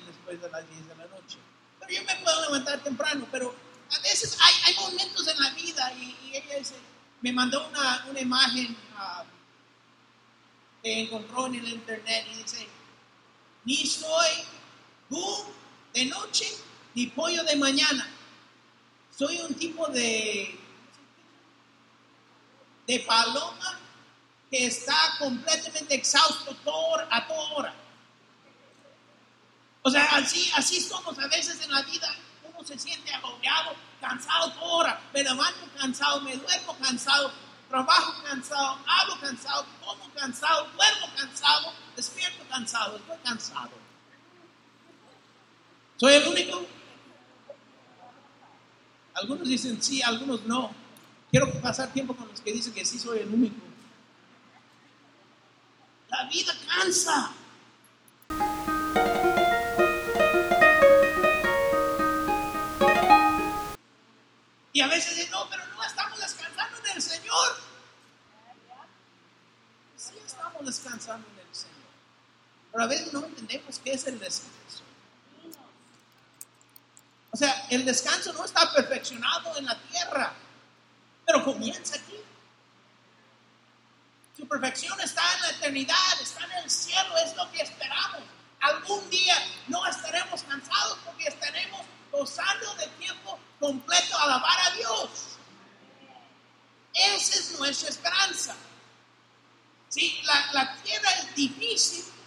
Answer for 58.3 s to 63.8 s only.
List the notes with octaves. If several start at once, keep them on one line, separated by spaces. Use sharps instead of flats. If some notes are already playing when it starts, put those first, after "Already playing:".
Already playing: D#4
G#4
D#4
A#4 F#5
F5
F#5
F4
F5
A#4
F4 D#5
A#4
F5
D#5
F4
F5
D#4 D#5
C#5
D#4
D#5
F#4
D#5
A#4 C#5
D#4
D#4
G#4
D#4
G#4 C#5
D#5
F5
F#5
D#4 G#5
G#4